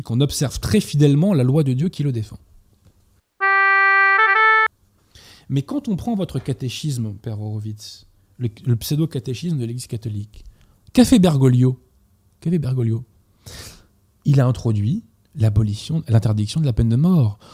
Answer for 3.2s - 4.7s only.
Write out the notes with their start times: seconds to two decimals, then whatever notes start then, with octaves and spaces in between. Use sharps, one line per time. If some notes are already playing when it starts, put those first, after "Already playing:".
3.42 G4
4.18 A4
4.27 G4
4.35 A4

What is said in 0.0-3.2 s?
qu'on observe très fidèlement la loi de Dieu qui le défend.